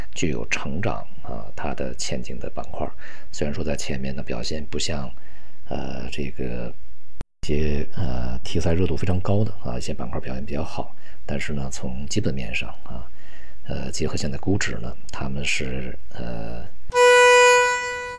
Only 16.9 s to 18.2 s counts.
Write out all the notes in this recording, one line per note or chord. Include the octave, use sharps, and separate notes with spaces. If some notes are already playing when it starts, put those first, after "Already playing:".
B4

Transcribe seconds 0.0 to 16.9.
具有成长啊它的前景的板块。虽然说在前面的表现不像呃这个一。些呃题材热度非常高的啊一些板块表现比较好，但是呢从基本面上啊，呃结合现在估值呢，他们是呃